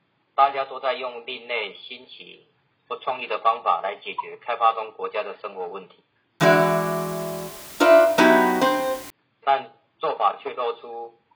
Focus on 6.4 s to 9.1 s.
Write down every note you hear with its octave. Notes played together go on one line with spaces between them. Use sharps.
E3 G#3 E4 F#4 D5
D#4 F4 B4 D5 E5
F#3 B3 D#4 E4 F#4 G4
C4 C5